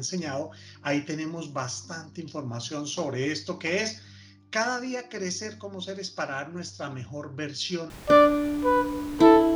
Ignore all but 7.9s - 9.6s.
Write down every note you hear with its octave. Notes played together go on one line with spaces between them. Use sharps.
D4 D5
B4
E4 A4